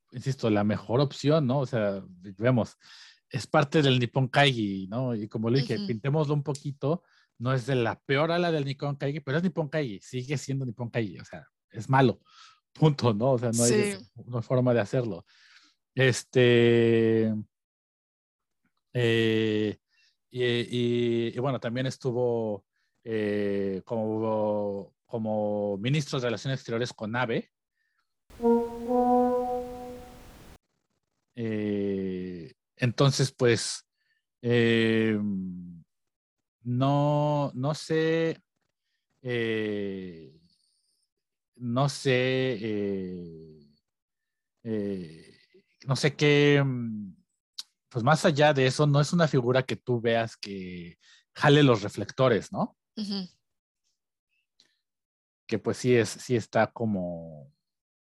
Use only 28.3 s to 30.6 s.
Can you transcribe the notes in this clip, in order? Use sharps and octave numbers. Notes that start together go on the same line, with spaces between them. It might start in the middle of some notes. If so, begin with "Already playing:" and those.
A#3
B3